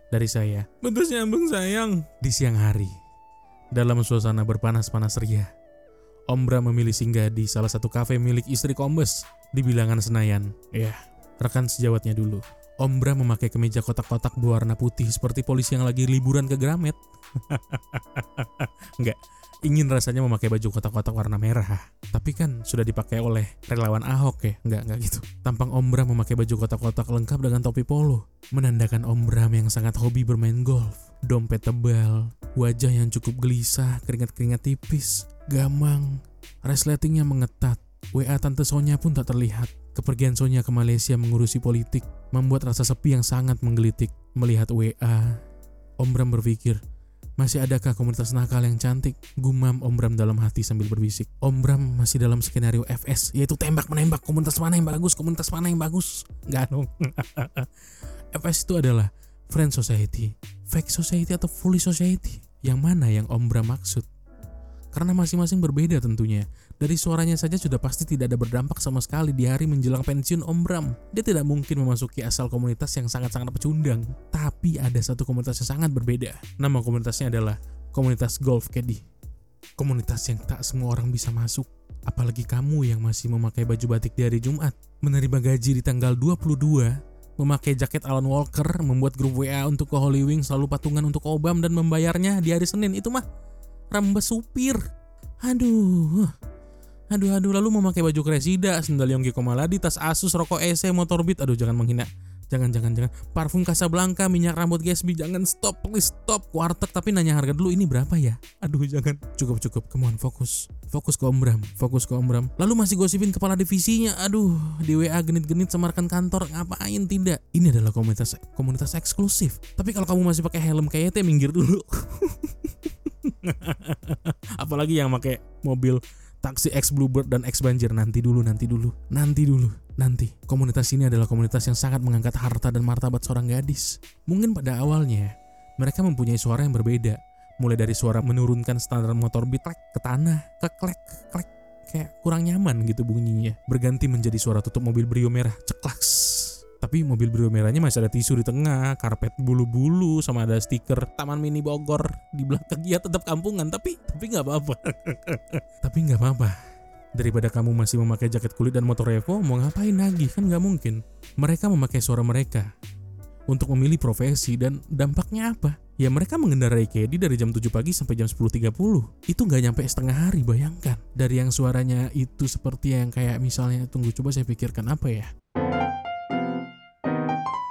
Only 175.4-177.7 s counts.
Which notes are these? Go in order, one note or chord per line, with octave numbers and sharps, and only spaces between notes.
F2 D3 F3 B3
F5
G5
F5
C3 F3 B3 F5
C3 D#3 B3 D#4 D#5
G5
C6
B5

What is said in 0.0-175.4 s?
Dari saya, bentus nyambung sayang. Di siang hari, dalam suasana berpanas-panas ria, Om Bram memilih singgah di salah satu kafe milik istri Kombes di bilangan Senayan. Ya, rekan sejawatnya dulu. Om Bram memakai kemeja kotak-kotak berwarna putih seperti polisi yang lagi liburan ke Gramet. Enggak, ingin rasanya memakai baju kotak-kotak warna merah. Tapi kan sudah dipakai oleh relawan Ahok ya, nggak nggak gitu. Tampang Om Bram memakai baju kotak-kotak lengkap dengan topi polo, menandakan Om Bram yang sangat hobi bermain golf. Dompet tebal, wajah yang cukup gelisah, keringat-keringat tipis, gamang, resletingnya mengetat. WA Tante Sonya pun tak terlihat. Kepergian Sonya ke Malaysia mengurusi politik membuat rasa sepi yang sangat menggelitik. Melihat WA, Om Bram berpikir, masih adakah komunitas nakal yang cantik? Gumam Om Bram dalam hati sambil berbisik. Om Bram masih dalam skenario FS, yaitu tembak menembak komunitas mana yang bagus, komunitas mana yang bagus. Gak dong. FS itu adalah friend society, fake society atau fully society. Yang mana yang Om Bram maksud? Karena masing-masing berbeda tentunya. Dari suaranya saja sudah pasti tidak ada berdampak sama sekali di hari menjelang pensiun Om Bram. Dia tidak mungkin memasuki asal komunitas yang sangat-sangat pecundang. Tapi ada satu komunitas yang sangat berbeda. Nama komunitasnya adalah komunitas Golf Caddy. Komunitas yang tak semua orang bisa masuk. Apalagi kamu yang masih memakai baju batik di hari Jumat. Menerima gaji di tanggal 22 memakai jaket Alan Walker, membuat grup WA untuk ke Holy Wing, selalu patungan untuk Obam dan membayarnya di hari Senin itu mah rambut supir. Aduh. Aduh aduh lalu memakai baju kresida, sendal Yonggi Komaladi, tas Asus, rokok EC, motor Beat. Aduh jangan menghina. Jangan jangan jangan. Parfum Casablanca, minyak rambut Gatsby, jangan stop please stop. Kuartek tapi nanya harga dulu ini berapa ya? Aduh jangan. Cukup cukup. Come on fokus. Fokus ke Om Bram. Fokus ke Om Bram. Lalu masih gosipin kepala divisinya. Aduh, di WA genit-genit semarkan kantor. Ngapain tidak? Ini adalah komunitas komunitas eksklusif. Tapi kalau kamu masih pakai helm kayak minggir dulu. Apalagi yang pakai mobil taksi X Bluebird dan X Banjir nanti dulu, nanti dulu, nanti dulu, nanti. Komunitas ini adalah komunitas yang sangat mengangkat harta dan martabat seorang gadis. Mungkin pada awalnya mereka mempunyai suara yang berbeda, mulai dari suara menurunkan standar motor beat ke tanah, ke klek, klek, kayak kurang nyaman gitu bunyinya. Berganti menjadi suara tutup mobil Brio merah, ceklaks tapi mobil Brio merahnya masih ada tisu di tengah, karpet bulu-bulu sama ada stiker Taman Mini Bogor di belakang. Ya tetap kampungan, tapi tapi nggak apa-apa. tapi nggak apa-apa. Daripada kamu masih memakai jaket kulit dan motor Evo, mau ngapain lagi? Kan nggak mungkin. Mereka memakai suara mereka untuk memilih profesi dan dampaknya apa? Ya mereka mengendarai Kedi dari jam 7 pagi sampai jam 10.30 Itu nggak nyampe setengah hari bayangkan. Dari yang suaranya itu seperti yang kayak misalnya Tunggu coba saya pikirkan apa ya?